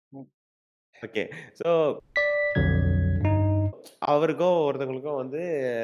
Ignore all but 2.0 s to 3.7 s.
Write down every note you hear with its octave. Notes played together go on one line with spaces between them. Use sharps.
D5 B6
B1 F2 D3 F#3 G#6
G2 D#4